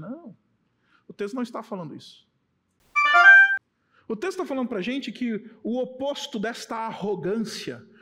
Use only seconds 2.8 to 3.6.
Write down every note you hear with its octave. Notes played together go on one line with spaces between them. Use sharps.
D6
D5
F5
G5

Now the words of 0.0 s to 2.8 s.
Não. O texto não está falando isso.